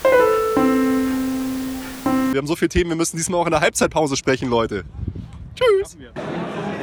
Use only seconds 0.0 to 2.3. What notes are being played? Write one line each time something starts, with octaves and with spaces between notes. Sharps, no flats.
C5
B4
A4
C4
C4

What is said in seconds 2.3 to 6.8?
Wir haben so viele Themen, wir müssen diesmal auch in der Halbzeitpause sprechen, Leute. Tschüss.